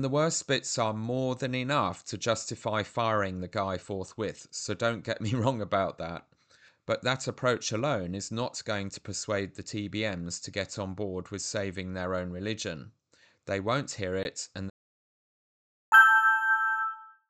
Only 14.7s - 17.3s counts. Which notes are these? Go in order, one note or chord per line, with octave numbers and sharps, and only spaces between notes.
A5 E6 G6